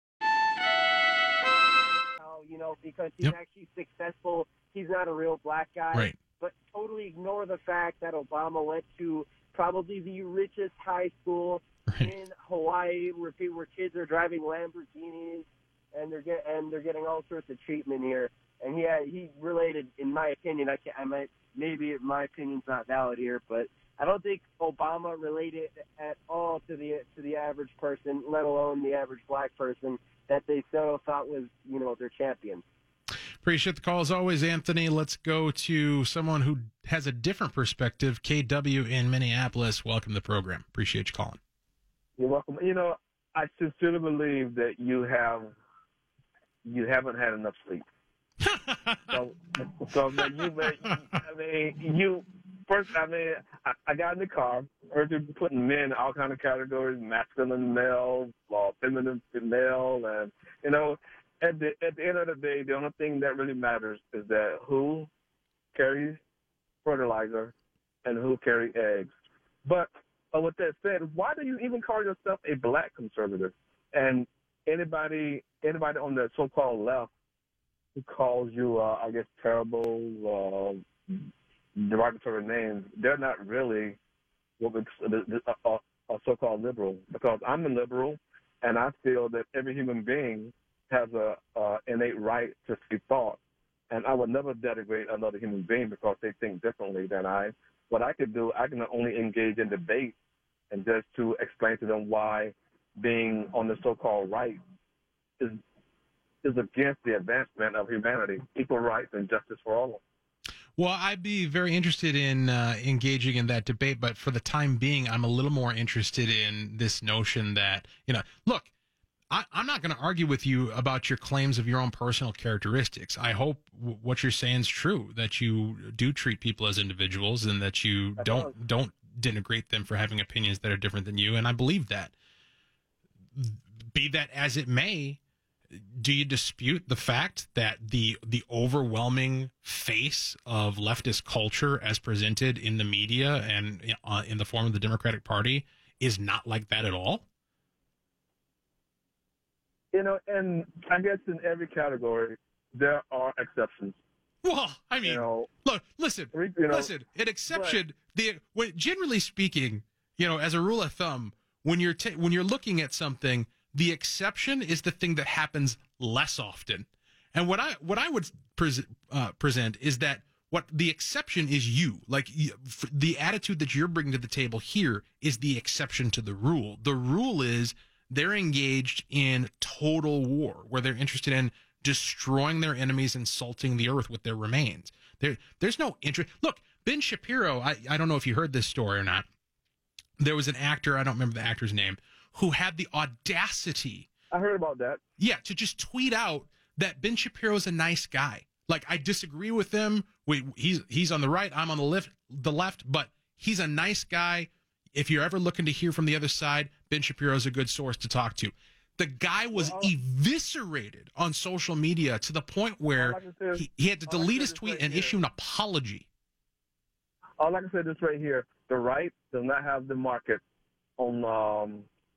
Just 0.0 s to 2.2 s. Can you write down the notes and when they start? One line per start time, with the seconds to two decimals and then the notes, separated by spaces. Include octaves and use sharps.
0.22 A5
0.59 E5 F#5
1.44 C5 E6